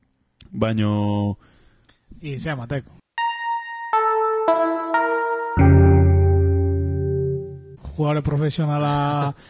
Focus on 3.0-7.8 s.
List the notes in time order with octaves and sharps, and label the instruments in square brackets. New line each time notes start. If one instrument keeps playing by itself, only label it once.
[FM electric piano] A#5
A4
E4
A#4
F2 C#3 G4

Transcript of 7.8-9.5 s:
jugadore profesionala